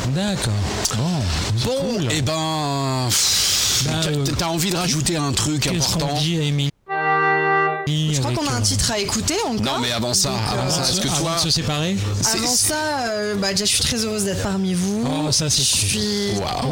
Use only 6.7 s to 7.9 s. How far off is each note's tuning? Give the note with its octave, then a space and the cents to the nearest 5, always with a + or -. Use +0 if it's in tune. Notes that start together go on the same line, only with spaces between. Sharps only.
D#3 +0 G4 +0